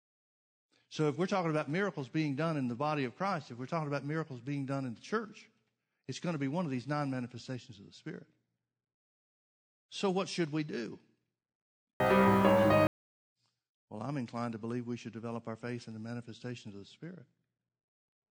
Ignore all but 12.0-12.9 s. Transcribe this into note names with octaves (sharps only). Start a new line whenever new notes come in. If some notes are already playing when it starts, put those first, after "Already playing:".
Already playing: C2 C3 D#5
G3
C2
G#2 C#5
D#3
D#5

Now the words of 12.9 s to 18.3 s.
Well, I'm inclined to believe we should develop our faith in the manifestations of the Spirit.